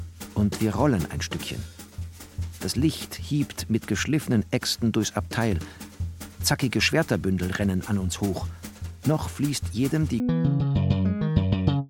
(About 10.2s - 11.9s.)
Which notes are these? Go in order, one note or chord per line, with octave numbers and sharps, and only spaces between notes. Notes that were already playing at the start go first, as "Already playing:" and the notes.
Already playing: B3
E3
C#3
C#3
F#2
F#2
G#3
D#3
F#2
F#2
C#3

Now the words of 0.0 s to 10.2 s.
Und wir rollen ein Stückchen. Das Licht hiebt mit geschliffenen Äxten durchs Abteil. Zackige Schwerterbündel rennen an uns hoch. Noch fließt jedem die